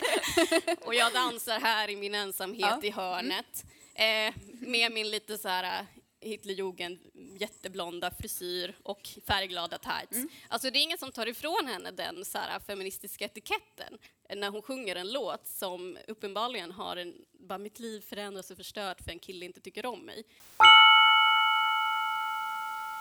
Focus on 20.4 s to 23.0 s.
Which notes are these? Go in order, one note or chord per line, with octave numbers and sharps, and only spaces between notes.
A5 E6 F6 C#7 F#7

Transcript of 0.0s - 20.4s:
Och jag dansar här i min ensamhet Ja. i hörnet eh, med min lite så här eh, Hitlerjugend jätteblonda frisyr och färgglada tights. Alltså det är ingen som tar ifrån henne den så här, feministiska etiketten när hon sjunger en låt som uppenbarligen har en, bara mitt liv förändras och förstört för en kille inte tycker om mig.